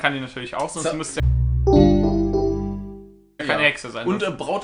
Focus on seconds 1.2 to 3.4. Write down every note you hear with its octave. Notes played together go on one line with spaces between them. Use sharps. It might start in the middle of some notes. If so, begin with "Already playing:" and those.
Already playing: C2 B2
G4
G1 G2 D3 G3 D4 F4
E4 G4
E4 G4